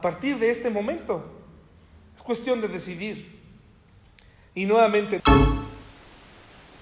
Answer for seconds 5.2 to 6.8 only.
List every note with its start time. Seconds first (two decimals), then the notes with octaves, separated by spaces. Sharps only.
5.25 G#1 C#3 A4 C#6 E6